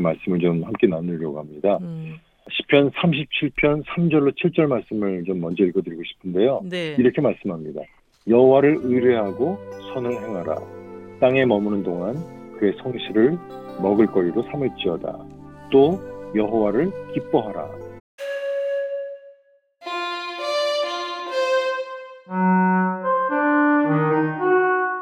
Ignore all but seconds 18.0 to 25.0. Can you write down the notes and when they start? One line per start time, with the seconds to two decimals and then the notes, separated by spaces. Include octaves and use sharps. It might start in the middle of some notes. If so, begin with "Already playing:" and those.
18.20 C#5
19.84 F4
20.41 D5
20.86 F4
21.30 C5
22.29 F#3
23.04 C5
23.30 D4
23.86 D#3
24.11 D#4
24.39 F#4